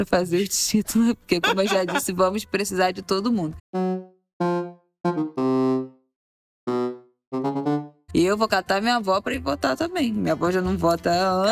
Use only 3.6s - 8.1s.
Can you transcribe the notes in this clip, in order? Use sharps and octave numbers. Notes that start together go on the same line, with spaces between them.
F#3
F3
F3
D#3
C3
B2
C3
C#3
C#3
D3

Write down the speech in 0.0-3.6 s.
fazer esse título, porque eu já disse, vamos precisar de todo mundo.